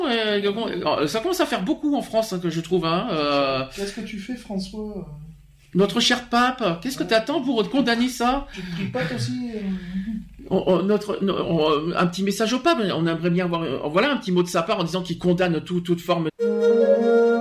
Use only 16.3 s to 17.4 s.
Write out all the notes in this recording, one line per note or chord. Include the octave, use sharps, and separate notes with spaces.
G#3 A#4
A#4
A#3
C#5
G#3
A#3 A#4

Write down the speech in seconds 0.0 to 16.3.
euh, ça commence à faire beaucoup en France, hein, que je trouve. Hein, euh, Qu'est-ce que tu fais, François? Notre cher pape, qu'est-ce que tu attends pour condamner ça Tu te pas aussi On- on- notre, on- Un petit message au pape. On aimerait bien avoir. euh, Voilà un petit mot de sa part en disant qu'il condamne tout- toute forme